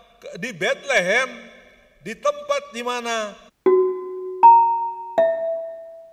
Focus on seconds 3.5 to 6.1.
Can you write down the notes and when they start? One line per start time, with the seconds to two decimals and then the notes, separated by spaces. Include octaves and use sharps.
3.66 F#4
4.43 A#5
5.18 E5